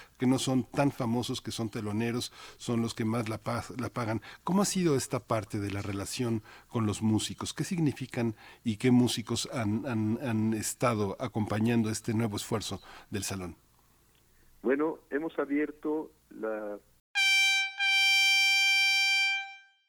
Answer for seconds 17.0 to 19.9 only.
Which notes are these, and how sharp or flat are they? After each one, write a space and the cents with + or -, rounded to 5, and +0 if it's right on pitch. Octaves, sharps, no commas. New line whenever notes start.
G5 -5
G5 +0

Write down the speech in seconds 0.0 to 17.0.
que no son tan famosos, que son teloneros, son los que más la, la pagan. ¿Cómo ha sido esta parte de la relación con los músicos? ¿Qué significan y qué músicos han, han, han estado acompañando este nuevo esfuerzo? Del salón? Bueno, hemos abierto la,